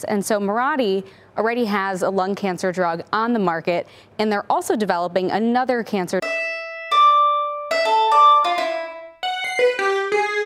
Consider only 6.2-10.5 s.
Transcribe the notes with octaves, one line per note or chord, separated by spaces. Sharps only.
E5
D5
E5
A4
D5
F4
E4
F#5
C7
B4
G4
G#4